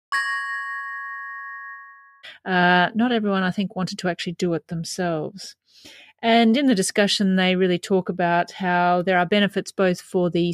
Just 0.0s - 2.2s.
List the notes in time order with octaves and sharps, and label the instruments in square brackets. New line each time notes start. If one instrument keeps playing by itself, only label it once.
[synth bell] C#6 G#6 A#6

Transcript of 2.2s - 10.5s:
Uh, not everyone, I think, wanted to actually do it themselves. And in the discussion, they really talk about how there are benefits both for the